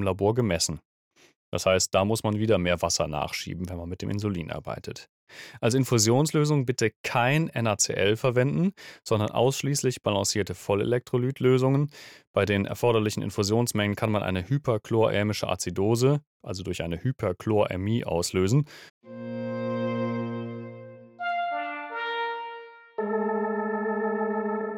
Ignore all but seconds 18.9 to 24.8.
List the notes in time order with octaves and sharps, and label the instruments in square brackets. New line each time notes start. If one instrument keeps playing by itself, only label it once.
[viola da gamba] A#2 C5
[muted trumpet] F5
D4
A#4
[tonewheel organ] G#3 A3 A4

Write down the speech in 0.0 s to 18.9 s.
Labor gemessen. Das heißt, da muss man wieder mehr Wasser nachschieben, wenn man mit dem Insulin arbeitet. Als Infusionslösung bitte kein NaCl verwenden, sondern ausschließlich balancierte Vollelektrolytlösungen. Bei den erforderlichen Infusionsmengen kann man eine hyperchlorämische Azidose, also durch eine Hyperchlorämie, auslösen.